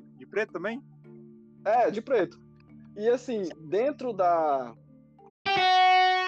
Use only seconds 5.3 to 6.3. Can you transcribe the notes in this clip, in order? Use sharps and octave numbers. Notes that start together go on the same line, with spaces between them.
G4
F#4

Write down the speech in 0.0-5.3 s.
De preto também? É, de preto. E assim, dentro da.